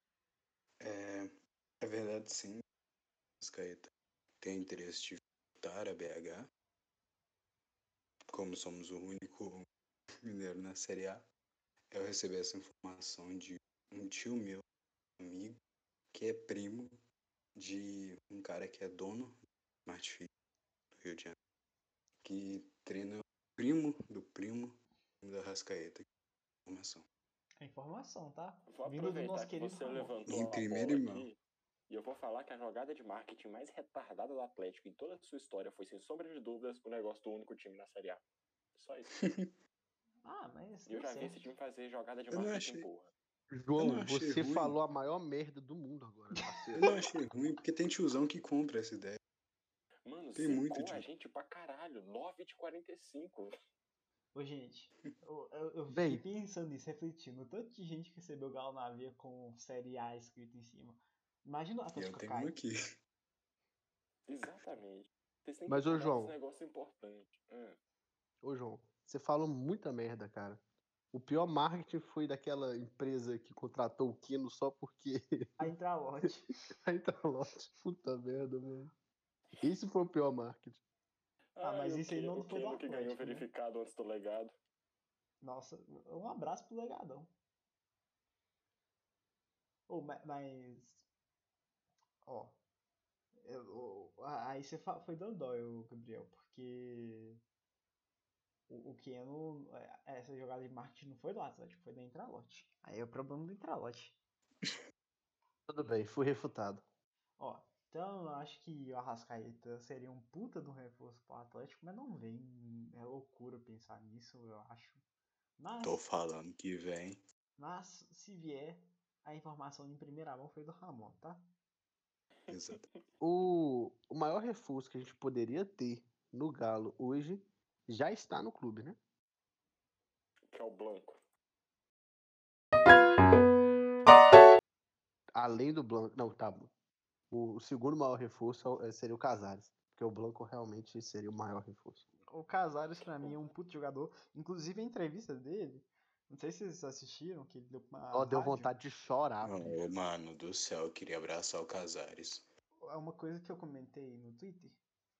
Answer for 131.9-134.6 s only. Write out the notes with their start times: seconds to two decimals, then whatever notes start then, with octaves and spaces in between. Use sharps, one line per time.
132.73 D#5
132.86 F4 B4 F5 G#6
133.18 F#2
133.32 B3
134.07 D5 D#5 F#5 A#5 C6 D6
134.32 F#4 A4 C#5 E5 A5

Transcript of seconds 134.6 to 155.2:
Além do Blanco. Não, tá. O, o segundo maior reforço é- seria o Casares. Porque o Blanco realmente seria o maior reforço. O Casares, pra mim, é um puto jogador. Inclusive, a entrevista dele, não sei se vocês assistiram, que ele deu pra uma Ó, deu rádio. vontade de chorar. Ô, velho. mano do céu, eu queria abraçar o Casares. É uma coisa que eu comentei no Twitter,